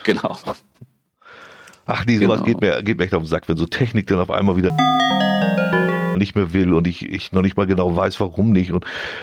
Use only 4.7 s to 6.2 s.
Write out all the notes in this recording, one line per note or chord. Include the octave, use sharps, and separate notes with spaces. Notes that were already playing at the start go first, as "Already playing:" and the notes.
Already playing: D#3
C4 F#5
F5
G3
D#5
F3 D5
C5
F3 F#4
G#4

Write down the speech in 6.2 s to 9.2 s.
nicht mehr will und ich, ich noch nicht mal genau weiß, warum nicht und